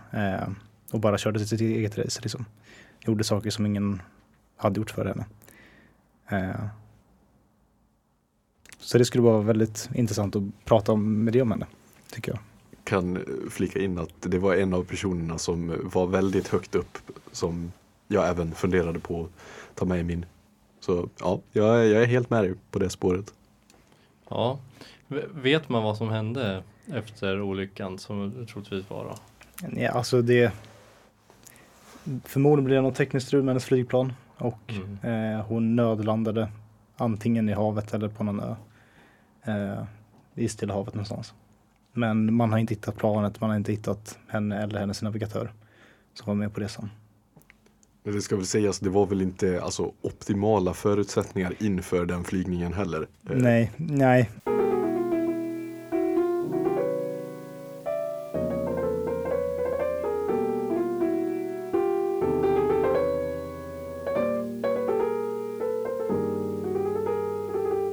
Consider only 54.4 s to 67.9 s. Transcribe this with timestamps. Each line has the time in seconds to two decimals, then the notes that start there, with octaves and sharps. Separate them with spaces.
54.46 B2 G#3 G#4 A#4
54.59 G4 A4
54.71 F#4 G#4
54.83 E4 F#4
54.95 F4
55.12 E4
55.27 E4
55.92 E4 F#4
56.16 F4
56.40 C3 D#3 F#3
56.52 E4 F#4
56.65 F4 G4
56.77 B4 C#5
57.86 D5 E5
58.34 E2 C#3 F3 A#3 C#5 D#5
58.50 C#5 D#5
58.66 A#4 C5
58.77 C5
58.83 A4 B4
59.07 A#4 C5
59.25 C5
59.31 B4 C#5
59.58 B4
59.65 C5
59.72 C#5
59.79 C5 D5
60.04 G#4 A#4
60.28 B2 G3 A#3 G4 A4
60.70 E4
60.76 F4
61.00 E4 F#4
61.73 F4 G4
62.21 E2 C3 D#3 G4 A4
62.43 G4
62.56 G#4
62.69 G4 A4
62.84 C5
62.94 B4 C#5
64.07 C#5
64.15 A#2 G3 A#3 C5 D5
64.64 B4 C#5
64.76 B4 C#5
64.88 G4 A4
64.99 G#4 A#4
65.60 A4 B4
65.85 A#4 C5
65.99 A4
66.09 G2 D#3 G3 A#3 G#4 A#4
66.64 F#4
66.75 G4
66.85 G#4
66.95 A4
67.06 G#4 A#4
67.49 G#4
67.54 G4 A4
67.65 G#4
67.70 G4 A4